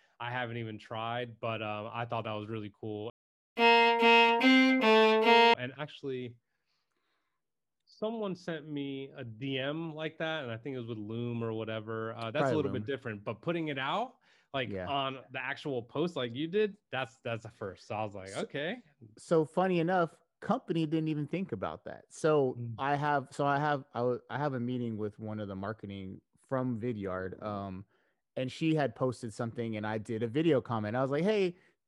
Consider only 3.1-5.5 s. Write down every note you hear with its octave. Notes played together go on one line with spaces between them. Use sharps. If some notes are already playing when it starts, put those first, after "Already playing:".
A#3
A#3
C4
A3
A#3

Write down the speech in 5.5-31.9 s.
And actually someone sent me a dm like that and i think it was with loom or whatever uh, that's Probably a little Loom. bit different but putting it out like Yeah. on the actual post like you did that's that's a first so i was like So- okay so funny enough company didn't even think about that so Mm. i have so i have I, w- I have a meeting with one of the marketing from vidyard um and she had posted something and i did a video comment i was like hey